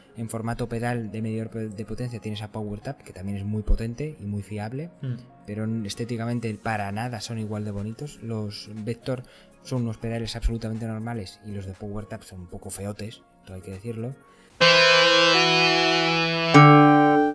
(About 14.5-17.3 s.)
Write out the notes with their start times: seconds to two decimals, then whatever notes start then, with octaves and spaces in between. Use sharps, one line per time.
14.61 E3 C5
15.34 F#4
16.54 D3 G5